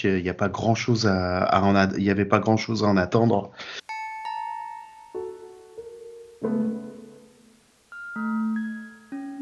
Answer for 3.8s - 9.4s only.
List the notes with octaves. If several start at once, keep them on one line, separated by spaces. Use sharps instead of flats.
A5 C#7
A5 A#5
F#4 A4
A#4
C#3 G#3 A3 B3
F6
A3
G#6
C#4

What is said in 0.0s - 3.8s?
Il n'y a pas grand chose à, en, avait pas grand chose à en attendre.